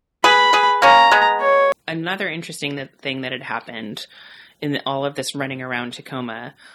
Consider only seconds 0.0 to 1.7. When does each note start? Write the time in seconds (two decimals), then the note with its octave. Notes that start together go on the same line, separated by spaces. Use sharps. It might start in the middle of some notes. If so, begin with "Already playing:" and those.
0.24 G#4 B4 B5
0.53 G#4 B4
0.82 A#3 C#4 A#5
1.11 G#3 B3
1.41 C#5